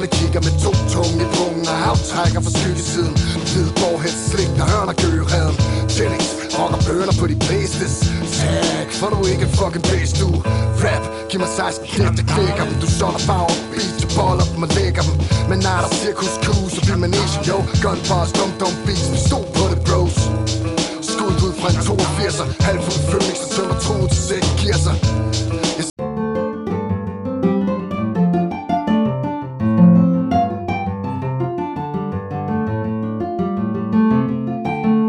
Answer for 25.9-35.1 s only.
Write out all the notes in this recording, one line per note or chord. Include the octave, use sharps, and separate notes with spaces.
D2 C5
A3
D4 C5
D4
G4
G2 A4
G2
G2
C4
G3 G4
D4
C5
G3
D5
A2
F3 A4
D4 F4
D4 G5
D4 F5
A3 D5
C3
D4
C3
A2
F3
C4
A2
G2 F5
F4
G2 G5
G2
C3 A5
C3
F4
D4
D3 A5
G3
G2
D3
A3
A2
A2
D4
F4
G3
A2
G3
A3
C3
C3
F4
D3 G5
A3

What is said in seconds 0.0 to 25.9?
kigger med to tunge i pungen Og aftrækker fra skyggesiden Hvid borghed, slik, der hørner gøreden Jennings, rocker bønner på de blæstes Tak, for du ikke en fucking blæst du. Rap, giv mig 16 knæk, der knækker dem. Du sådan farver beat, jeg boller dem og lægger dem. Men nej, der cirkus kus og vi manation, yo Gunbars, dum dum beats, vi stod på det bros. Skud fra en 82'er Halvfuld Phoenix og tømmer troen til sæt giver sig Jeg